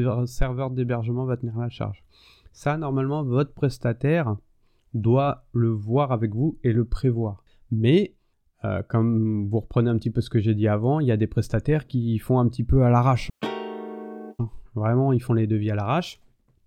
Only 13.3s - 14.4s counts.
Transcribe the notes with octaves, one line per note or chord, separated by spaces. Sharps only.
A3 D#4 F#4 G4 A#4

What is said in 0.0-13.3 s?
serveur d'hébergement va tenir la charge? Ça, normalement, votre prestataire doit le voir avec vous et le prévoir. Mais euh, comme vous reprenez un petit peu ce que j'ai dit avant, il y a des prestataires qui font un petit peu à l'arrache.